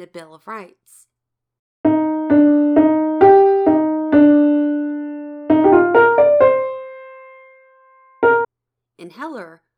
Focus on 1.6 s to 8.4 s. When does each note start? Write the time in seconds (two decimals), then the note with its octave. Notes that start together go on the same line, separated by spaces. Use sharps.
1.85 D#4
2.30 D4
2.76 D#4
3.21 G4
3.66 D#4
4.12 D4
5.50 D#4
5.64 G4
5.72 F4
5.95 A#4
6.18 D5
6.40 C5
8.23 A#4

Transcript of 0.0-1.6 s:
the Bill of Rights.